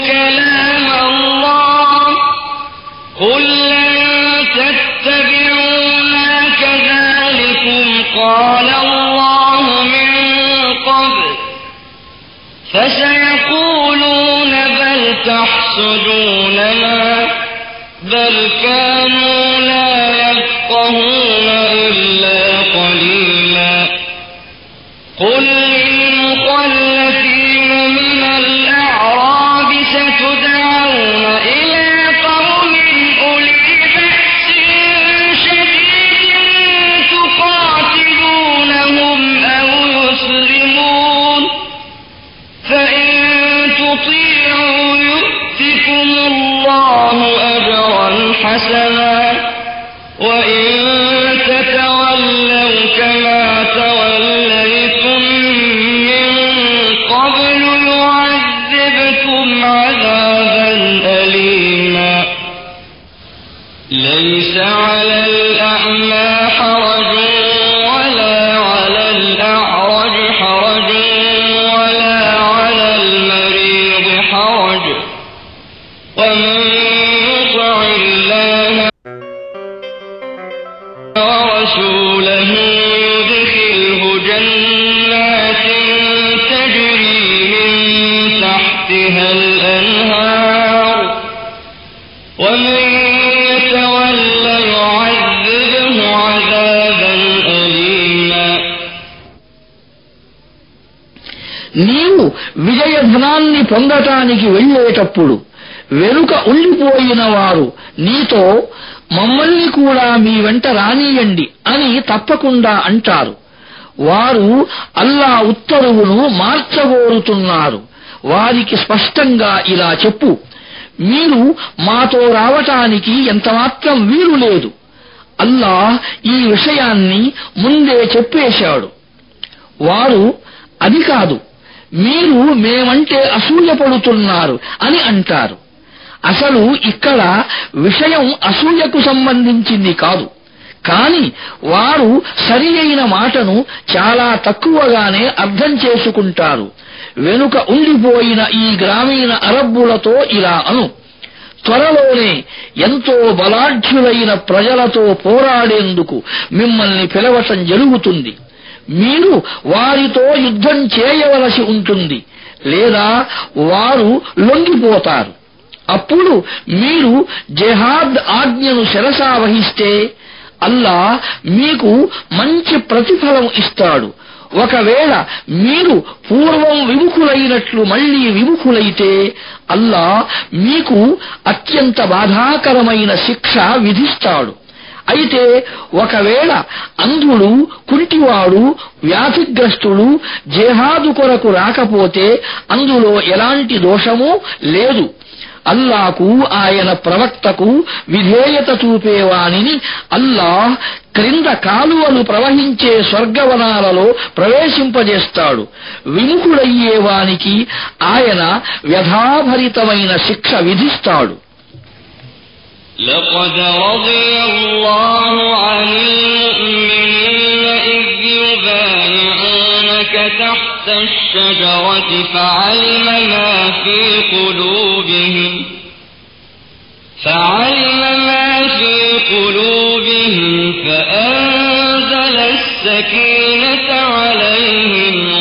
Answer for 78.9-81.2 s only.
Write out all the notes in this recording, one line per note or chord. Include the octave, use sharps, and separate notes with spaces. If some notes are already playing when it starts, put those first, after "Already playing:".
B2
C#5
G3
C5
G3
C4
F#3
C5
E5
G3
C3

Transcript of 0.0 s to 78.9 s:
كلام الله قل لن كذلكم قال الله فسيقولون بل تحسدوننا بل كانوا لا ومن يطع الله